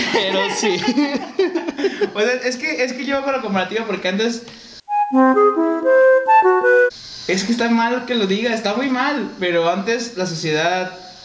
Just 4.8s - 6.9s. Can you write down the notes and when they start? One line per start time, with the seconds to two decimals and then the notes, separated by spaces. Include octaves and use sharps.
4.89 G#5
5.12 C4
5.35 G#4
5.56 E4
5.84 C5
6.27 A5
6.43 F#4
6.62 B4